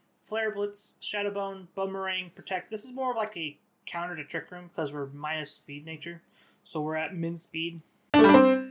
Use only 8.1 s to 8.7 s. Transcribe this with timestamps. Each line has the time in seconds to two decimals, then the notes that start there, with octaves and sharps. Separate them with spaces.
8.14 D4
8.19 A3
8.24 G3
8.29 D4
8.34 C4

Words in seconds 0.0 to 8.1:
Flare Blitz, Shadow Bone, Bonemerang, Protect. This is more of like a counter to Trick Room because we're minus speed nature. So we're at min speed.